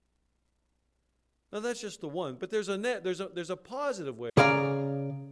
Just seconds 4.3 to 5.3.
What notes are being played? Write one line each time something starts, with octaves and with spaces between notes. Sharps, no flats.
C#3 G#4 D5 F5 A#5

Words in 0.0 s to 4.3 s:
Now that's just the one, but there's a net, there's a there's a positive way